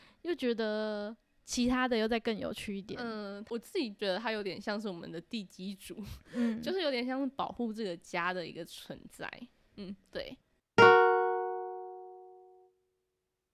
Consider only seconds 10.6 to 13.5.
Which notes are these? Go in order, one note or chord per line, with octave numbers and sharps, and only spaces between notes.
F#4 A#4